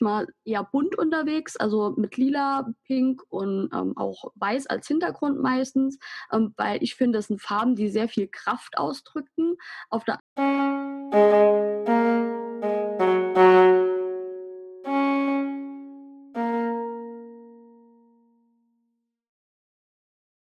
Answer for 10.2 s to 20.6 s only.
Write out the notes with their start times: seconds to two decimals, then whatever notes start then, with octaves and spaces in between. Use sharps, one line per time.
10.38 C#4
11.13 G#3
11.87 A#3
12.63 G#3
13.00 F#3
13.37 F#3
14.87 C#4
16.36 A#3